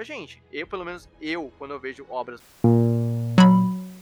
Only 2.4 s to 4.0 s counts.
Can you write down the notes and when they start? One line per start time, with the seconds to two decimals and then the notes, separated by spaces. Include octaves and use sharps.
2.64 A#2
3.38 F#3 B5